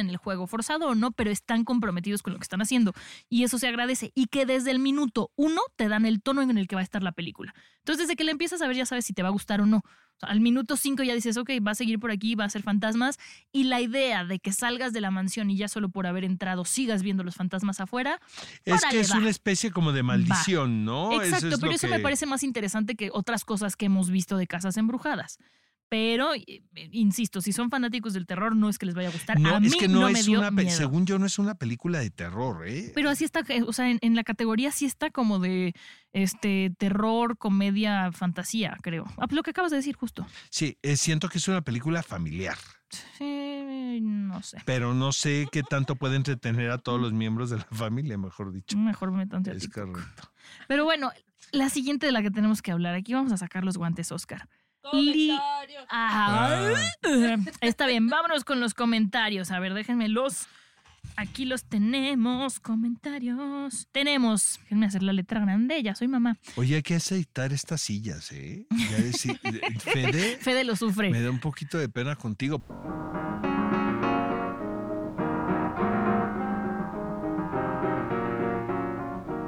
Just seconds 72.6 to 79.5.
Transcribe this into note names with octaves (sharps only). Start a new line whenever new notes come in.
F#1
F2 D#3
F#1
F2 D#3
G#2
F#3 C#4
G#2
F#3 C#4
A#2
F#3 A#3 C#4 F4
A#2
F#3 A#3 C#4 F4
A#2
G#3 D#4
A#2
G#3 D#4
F#1
F2 D#3 F#3 A#3
F#1
F2 D#3 F#3 A#3
A#1
G#2 F#3 A#3 F4
A#1
G#2 F#3 A#3 F4
G#2
F#3 C4
G#2
F#3 C4
F2
D#3 G#3 D#4
F2
D#3 G#3 D#4
F2
C3 F#3 C4 D#4
F2
C3 F#3 C4 D#4
A#2
F#3 A#3
A#2
F#3 A#3
A#2
F#3 C#4 F4
A#2
F#3 C#4 F4
F#2
D#3 F#3 A#3